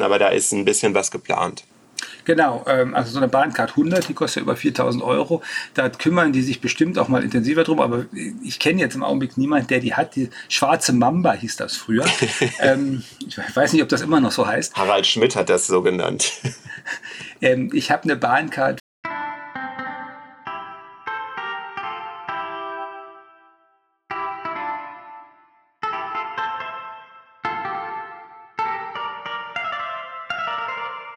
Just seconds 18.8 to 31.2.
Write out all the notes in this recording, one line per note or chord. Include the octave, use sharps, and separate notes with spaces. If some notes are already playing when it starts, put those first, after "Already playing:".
E4
D4
C4
C4
D4
E4 G4
A4 C5
G4 A#4
G4
F4 A4
E4 G4
E4 G4
E4
D4 F4
A4
E4 G4
F4 A4
A4 C5
C5 E5
F4 A4
G4
F4 A4
A4
G4 A#4
A#4 D5
A#4 D5
F5
E5
D5
C5 E5
F5
E5
A#4 D5
A#4
C5
A#4 D5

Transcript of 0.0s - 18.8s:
aber da ist ein bisschen was geplant. Genau, ähm, also so eine Bahncard 100, die kostet ja über 4000 Euro. Da kümmern die sich bestimmt auch mal intensiver drum, aber ich kenne jetzt im Augenblick niemanden, der die hat. Die schwarze Mamba hieß das früher. ähm, ich weiß nicht, ob das immer noch so heißt. Harald Schmidt hat das so genannt. ähm, ich habe eine Bahncard